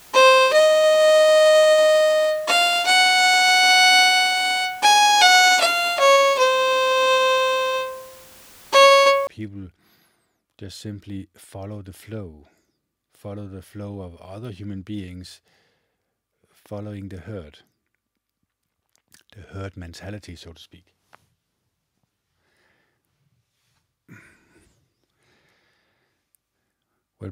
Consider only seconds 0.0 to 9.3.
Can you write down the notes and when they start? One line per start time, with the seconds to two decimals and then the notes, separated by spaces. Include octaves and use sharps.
0.14 C5
0.53 D#5
2.48 F5
2.87 F#5
4.83 G#5
5.21 F#5
5.60 F5
5.99 C#5
6.38 C5
8.73 C#5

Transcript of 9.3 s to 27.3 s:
people just simply follow the flow, follow the flow of other human beings, following the herd, the herd mentality, so to speak? Well,